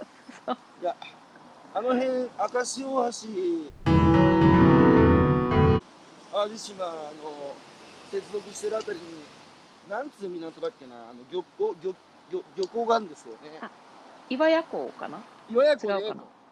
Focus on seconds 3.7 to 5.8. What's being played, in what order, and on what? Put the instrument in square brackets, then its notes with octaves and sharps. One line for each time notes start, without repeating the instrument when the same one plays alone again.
[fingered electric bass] F#1 E2 D3 [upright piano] E3
[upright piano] F#3
[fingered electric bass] F#1 E2 D3 [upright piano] E3
[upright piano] B2
C3
D3
[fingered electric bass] F#1 E2 D3 [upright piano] B2
[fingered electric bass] F#1 E2 D3 [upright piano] A2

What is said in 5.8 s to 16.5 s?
淡路島の接続してるあたりに、なんつう港だっけな、あの漁港漁漁漁港があるんですよね。あ岩屋港かな？岩屋湖、違うかな？